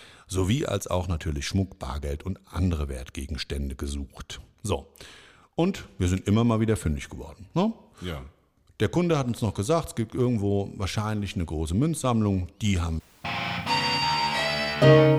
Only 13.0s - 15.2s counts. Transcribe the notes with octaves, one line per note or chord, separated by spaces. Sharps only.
F2 A#2
C#3 B3 A#5
D2
E5
C#3 C#4 D#4 A#4 D#5